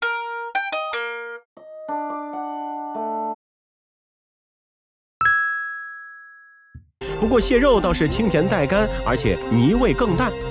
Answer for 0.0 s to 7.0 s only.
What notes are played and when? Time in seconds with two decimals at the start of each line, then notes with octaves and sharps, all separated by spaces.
0.02 A#4
0.55 G5
0.72 D#5
0.93 A#3
1.57 D#5
1.88 D4
2.10 D6
2.33 F#5
2.94 A3
5.21 E6 G#6